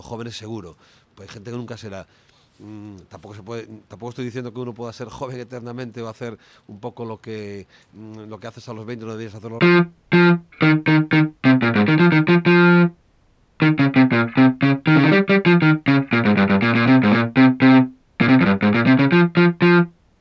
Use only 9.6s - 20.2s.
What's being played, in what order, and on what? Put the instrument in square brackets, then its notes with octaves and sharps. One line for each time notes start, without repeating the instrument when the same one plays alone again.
[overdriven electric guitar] F3
F3
D#3
D#3
D#3
C3
A#2
G#2
D#3
F3
D#3
F3
F3
D#3
C#3
C3
A#2
C3
C#3
D#3
C#3
D#3
G3
G3
F3
D#3
C#3
A#2
G#2
G2
G2
A#2
A#2
C3
G#2
A#2
C3
C3
A#2
C3
F2
G2
G#2
A#2
C3
C#3
F3
F3
F3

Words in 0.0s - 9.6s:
jóvenes seguro, pues hay gente que nunca será. Mm, tampoco se puede tampoco estoy diciendo que uno pueda ser joven eternamente o hacer un poco lo que mm, lo que haces a los 20 no deberías hacerlo a